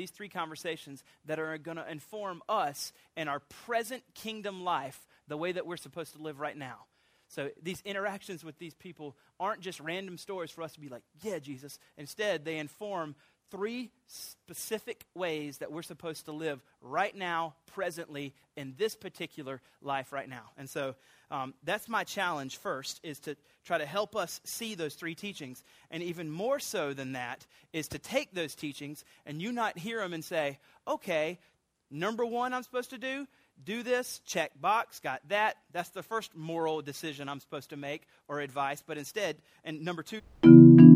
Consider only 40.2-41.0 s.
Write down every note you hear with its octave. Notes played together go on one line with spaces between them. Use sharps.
C#3 E3 B3 E4
E3 B3 D4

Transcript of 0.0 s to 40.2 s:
these three conversations that are going to inform us in our present kingdom life, the way that we're supposed to live right now. So these interactions with these people aren't just random stories for us to be like, yeah, Jesus. Instead, they inform three specific ways that we're supposed to live right now, presently, in this particular life right now. And so um, that's my challenge first, is to try to help us see those three teachings. And even more so than that, is to take those teachings and you not hear them and say, okay, number one I'm supposed to do do this, check box, got that. That's the first moral decision I'm supposed to make or advice. But instead, and number two,